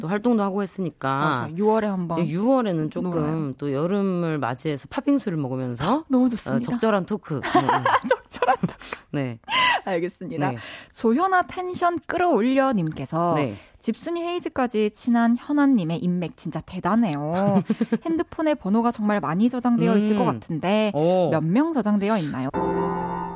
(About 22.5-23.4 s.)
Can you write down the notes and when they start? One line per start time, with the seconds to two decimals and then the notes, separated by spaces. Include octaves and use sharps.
22.54 C2 C3 F3 A5
22.78 A#5
23.01 A5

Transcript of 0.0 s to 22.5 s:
활동도 하고 했으니까. 맞아. 6월에 한 번. 6월에는 조금 놀아요. 또 여름을 맞이해서 팥빙수를 먹으면서 너무 어, 좋습니다. 적절한 토크. 적절한다. 네. 알겠습니다. 네. 조현아 텐션 끌어올려 님께서 네. 집순이 헤이즈까지 친한 현아님의 인맥 진짜 대단해요. 핸드폰에 번호가 정말 많이 저장되어 있을 음. 것 같은데 오. 몇명 저장되어 있나요?